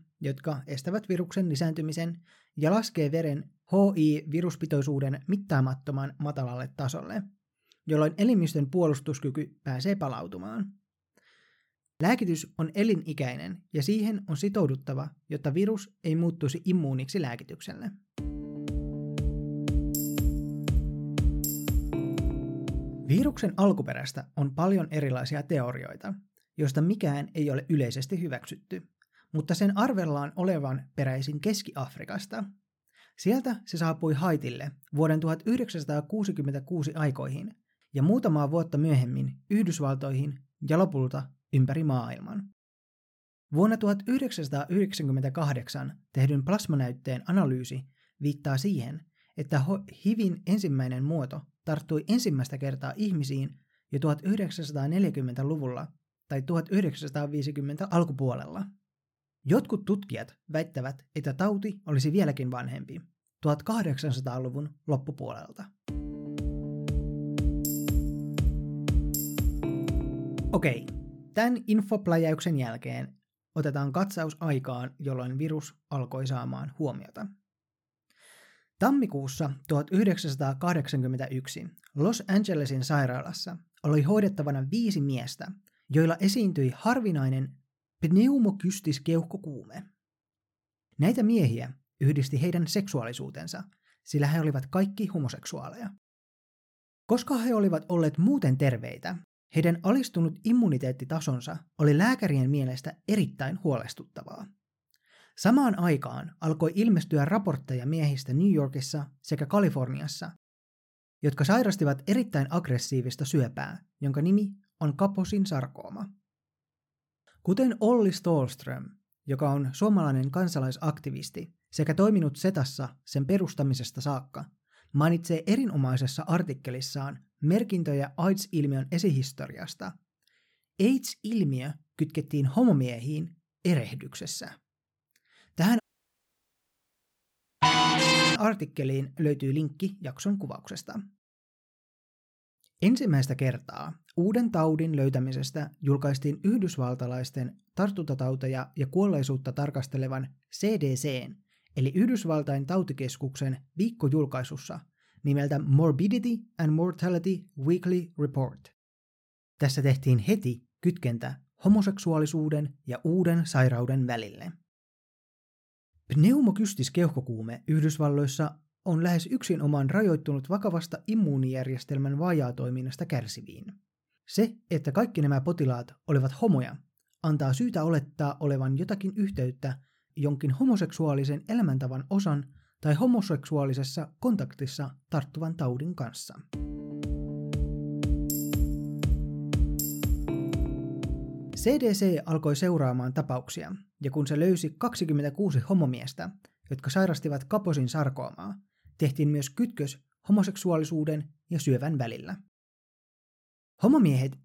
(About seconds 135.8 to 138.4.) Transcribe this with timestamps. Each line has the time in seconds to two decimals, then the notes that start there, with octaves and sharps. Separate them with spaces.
137.63 E2 D#3 F#5 B5
137.97 C5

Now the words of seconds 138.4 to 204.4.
artikkeliin löytyy linkki jakson kuvauksesta. Ensimmäistä kertaa uuden taudin löytämisestä julkaistiin yhdysvaltalaisten tartuntatauteja ja kuolleisuutta tarkastelevan CDC, eli Yhdysvaltain tautikeskuksen viikkojulkaisussa nimeltä Morbidity and Mortality Weekly Report. Tässä tehtiin heti kytkentä homoseksuaalisuuden ja uuden sairauden välille. Pneumokystis keuhkokuume Yhdysvalloissa on lähes yksinomaan rajoittunut vakavasta immuunijärjestelmän vajaatoiminnasta kärsiviin. Se, että kaikki nämä potilaat olivat homoja, antaa syytä olettaa olevan jotakin yhteyttä jonkin homoseksuaalisen elämäntavan osan tai homoseksuaalisessa kontaktissa tarttuvan taudin kanssa. CDC alkoi seuraamaan tapauksia, ja kun se löysi 26 homomiestä, jotka sairastivat kaposin sarkoomaa, tehtiin myös kytkös homoseksuaalisuuden ja syövän välillä. Homomiehet